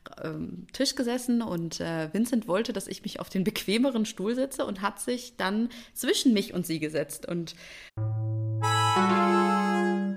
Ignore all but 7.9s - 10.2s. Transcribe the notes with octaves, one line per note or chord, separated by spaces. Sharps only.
A2
A4 G#5 B5
G3 F#4
F4 G#4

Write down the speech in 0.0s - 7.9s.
ähm, Tisch gesessen und äh, Vincent wollte, dass ich mich auf den bequemeren Stuhl setze und hat sich dann zwischen mich und sie gesetzt. Und